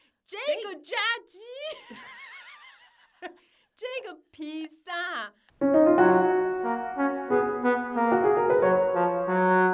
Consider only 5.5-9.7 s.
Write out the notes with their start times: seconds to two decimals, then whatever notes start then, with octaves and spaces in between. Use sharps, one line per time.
5.61 C#4
5.74 D#4
5.86 F4
5.98 F#3 F#4
6.64 A#3
6.97 C#4
7.30 B3 G#4
7.64 B3
7.96 A#3
8.12 F#4
8.24 G#4
8.37 A#4
8.50 B4
8.62 F#3 C#5
8.95 F3
9.28 F#3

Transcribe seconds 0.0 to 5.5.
：“这个炸鸡，这个披萨